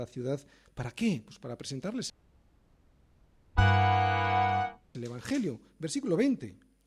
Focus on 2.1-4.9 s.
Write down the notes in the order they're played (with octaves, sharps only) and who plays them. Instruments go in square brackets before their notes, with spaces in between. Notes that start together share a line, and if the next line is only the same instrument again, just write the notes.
[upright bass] G2 [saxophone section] E3 A#3 B3 [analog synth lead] F#5